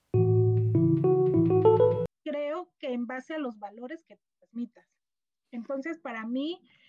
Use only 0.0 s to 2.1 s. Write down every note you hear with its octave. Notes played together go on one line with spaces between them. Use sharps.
A2 E3 F#4
C#3 E3 E4
F#4
A2 E3 E4
F#4
A4
B4